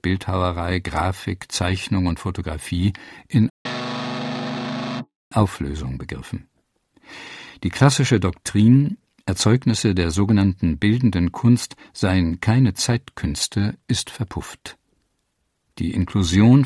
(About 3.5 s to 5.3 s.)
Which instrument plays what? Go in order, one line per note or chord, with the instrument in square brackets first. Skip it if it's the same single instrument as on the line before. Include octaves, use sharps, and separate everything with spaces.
[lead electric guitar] D2 B2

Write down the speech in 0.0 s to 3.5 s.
Bildhauerei, Grafik, Zeichnung und Fotografie, in